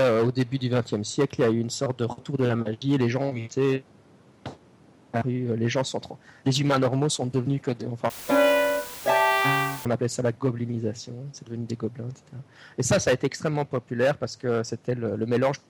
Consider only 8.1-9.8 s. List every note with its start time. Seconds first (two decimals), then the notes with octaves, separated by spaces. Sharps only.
8.29 C#4 D4 F4 B4
9.06 G4 C#5 E5 A5
9.44 C#3